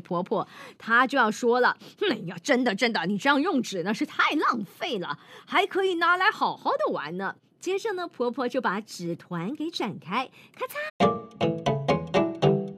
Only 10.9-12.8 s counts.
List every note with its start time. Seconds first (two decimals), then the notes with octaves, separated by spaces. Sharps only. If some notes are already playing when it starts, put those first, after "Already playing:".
11.00 F#2 A2 G#3 A#3 D5
11.41 A2 E3
11.66 C#3 A3 B5
11.89 E2 G#3 C#4 C6
12.14 F#3 G#3 D4 E4
12.43 D3 E3 G3